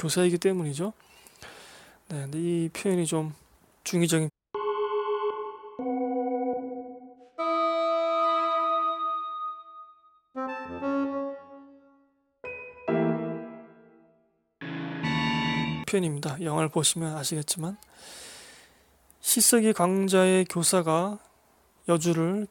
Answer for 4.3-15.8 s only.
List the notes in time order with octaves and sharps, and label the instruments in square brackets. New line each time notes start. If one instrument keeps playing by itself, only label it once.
[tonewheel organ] G#4 A5 C6 C#6 F#6
C4 B4 F#5
[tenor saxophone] E4 [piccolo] D#6
[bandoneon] C4
A5
F2
C#4
[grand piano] B4 D#7
E3 A3 A#3 E4 G4 E5
[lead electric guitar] C#3 E3
[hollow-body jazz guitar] D#2 [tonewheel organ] A#3 [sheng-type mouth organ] A5 B5 C#6